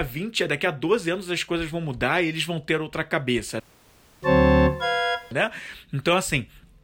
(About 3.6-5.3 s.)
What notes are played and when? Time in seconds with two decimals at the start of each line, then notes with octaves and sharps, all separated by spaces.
4.25 D2 F#3 C4 C5 C#5 A5
4.81 B4 F5 G#6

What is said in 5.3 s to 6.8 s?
Né? Então, assim,